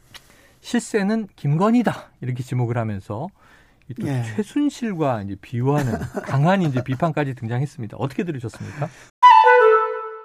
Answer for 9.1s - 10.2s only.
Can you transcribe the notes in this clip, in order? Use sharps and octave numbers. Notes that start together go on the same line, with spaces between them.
B5
A5
B4
A4